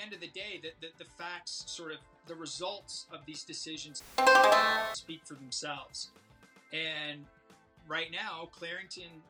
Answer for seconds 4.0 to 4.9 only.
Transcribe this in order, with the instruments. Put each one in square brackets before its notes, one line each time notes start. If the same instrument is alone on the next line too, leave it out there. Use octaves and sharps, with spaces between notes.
[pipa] C4
C5
G4
G#3
A3